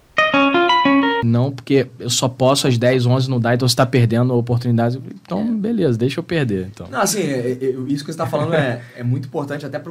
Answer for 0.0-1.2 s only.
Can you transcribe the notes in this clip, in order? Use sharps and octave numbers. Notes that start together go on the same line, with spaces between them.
D#5
C#4
F4
B5
C#4
A#4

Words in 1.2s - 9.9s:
Não, porque eu só posso às 10, 11 não dá, então você tá perdendo a oportunidade. Eu falei, então, beleza, deixa eu perder. Então. Não, assim, é- é- isso que você está falando é, é muito importante até para